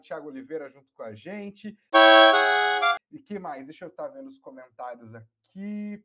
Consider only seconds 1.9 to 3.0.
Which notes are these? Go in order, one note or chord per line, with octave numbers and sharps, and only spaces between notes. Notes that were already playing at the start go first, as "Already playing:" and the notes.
E4 C#5 G5 C#6
G#4 F#5
F5 D6